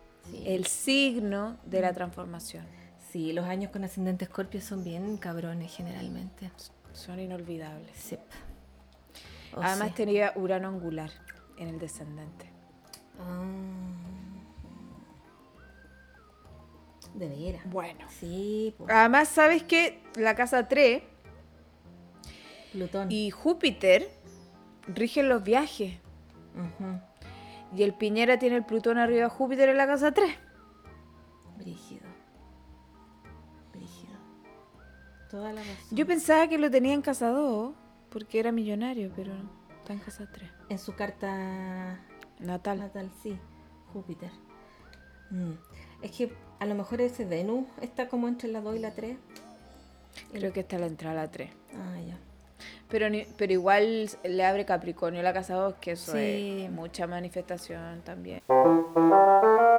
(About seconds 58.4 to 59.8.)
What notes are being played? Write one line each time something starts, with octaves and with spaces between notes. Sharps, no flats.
C3
E3
E3
G3
G3
A3
A#3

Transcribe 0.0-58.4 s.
El signo de la transformación. Sí, los años con ascendente Escorpio son bien cabrones generalmente. Son inolvidables. Sí. Además tenía Urano angular en el descendente. Ah. De veras. Bueno. Sí. Además, ¿sabes que La casa 3 Plutón. y Júpiter rigen los viajes. Y el Piñera tiene el Plutón arriba de Júpiter en la casa 3. Brígido. Brígido. Toda la razón. Yo pensaba que lo tenía en casa 2 porque era millonario, pero está en casa 3. En su carta natal. Natal, sí. Júpiter. Mm. Es que a lo mejor ese Venus está como entre la 2 y la 3. Creo que está la entrada a la 3. Ah, ya. Pero, pero igual le abre Capricornio a la casa 2, que eso es mucha manifestación también.